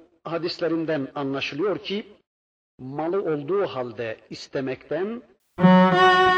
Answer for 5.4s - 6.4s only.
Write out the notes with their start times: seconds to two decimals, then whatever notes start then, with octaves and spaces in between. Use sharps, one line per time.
5.60 F#3
5.95 F#4